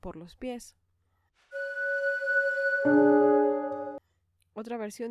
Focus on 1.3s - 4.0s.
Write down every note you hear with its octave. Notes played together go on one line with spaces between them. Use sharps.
C#5 F#6
D4 G#4